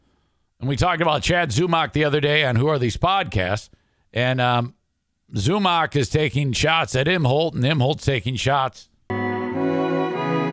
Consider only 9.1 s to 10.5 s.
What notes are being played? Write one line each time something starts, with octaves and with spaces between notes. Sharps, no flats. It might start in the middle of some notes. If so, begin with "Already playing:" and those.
Already playing: G#2 F#3 B3
E3 C#4 F#4 B4
C#3 E3 B3 G#4 B4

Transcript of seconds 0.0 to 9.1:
And we talked about Chad Zumock the other day on Who Are These Podcasts, and um, Zumock is taking shots at Imholt, and Imholt's taking shots